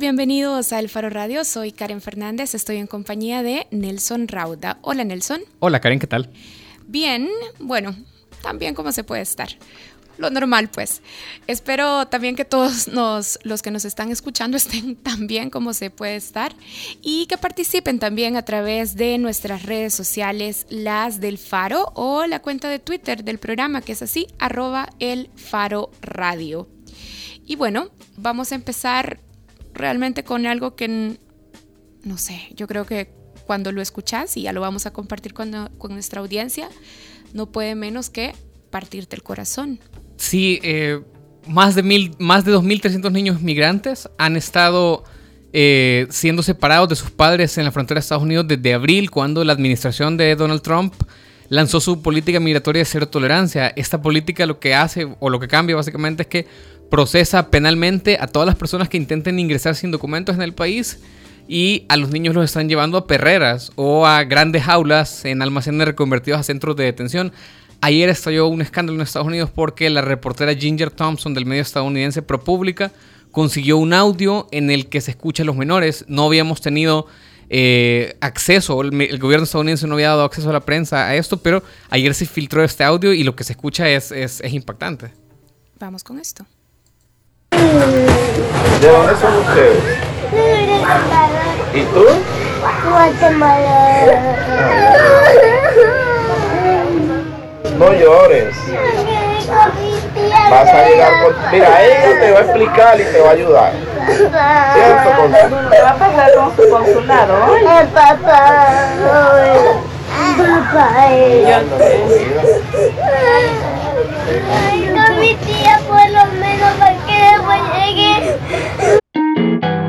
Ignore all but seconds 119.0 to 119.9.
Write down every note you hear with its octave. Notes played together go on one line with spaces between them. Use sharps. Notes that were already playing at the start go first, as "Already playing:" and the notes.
D#4
F3 A3 A#3 E4 G#4
G2 E3 G4 B4 F#5 G#5